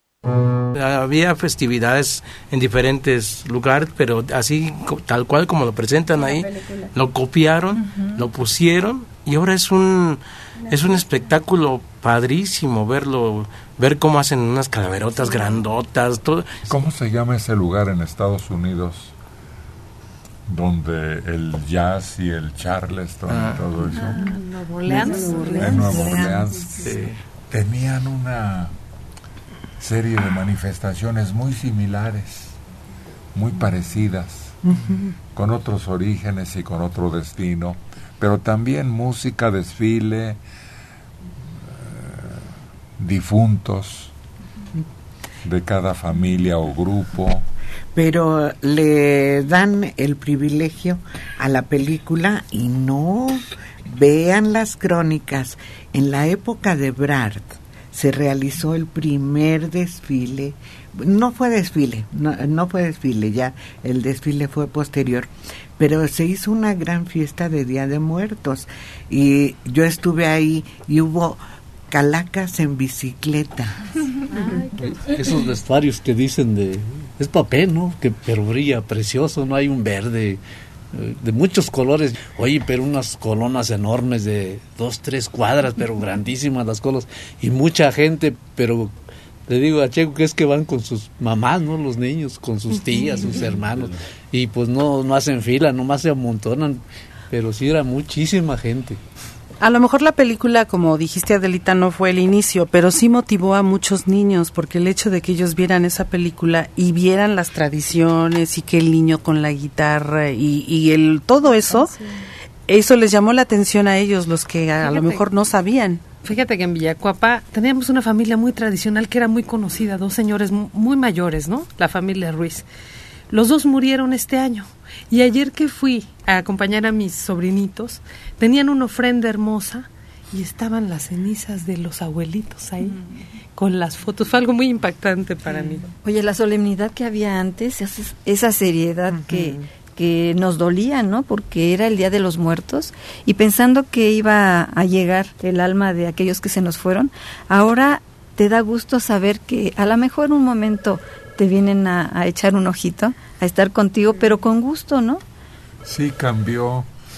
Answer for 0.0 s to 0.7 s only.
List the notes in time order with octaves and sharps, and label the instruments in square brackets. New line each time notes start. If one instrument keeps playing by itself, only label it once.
[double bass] B2